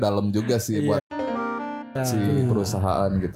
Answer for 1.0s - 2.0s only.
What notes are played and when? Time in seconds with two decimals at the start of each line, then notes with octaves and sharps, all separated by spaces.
1.11 D4 D#4
1.19 C4
1.27 A#3
1.35 C4 G4 A#4
1.58 D4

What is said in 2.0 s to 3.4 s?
Iya. si perusahaan gitu.